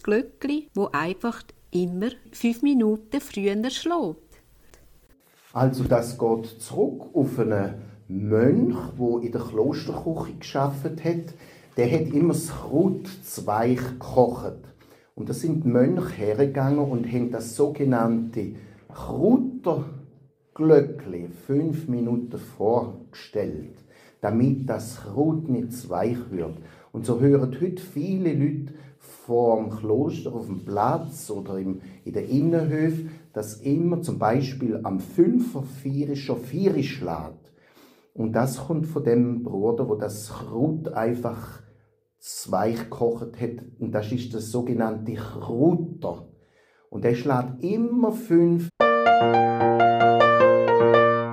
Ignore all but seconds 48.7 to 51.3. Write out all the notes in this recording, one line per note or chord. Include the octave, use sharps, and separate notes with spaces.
A#3 D5
F5
A#2
G5
A#2 G5
F5
A#2 F5
D5
A#2 C5
A#4
A#2
D5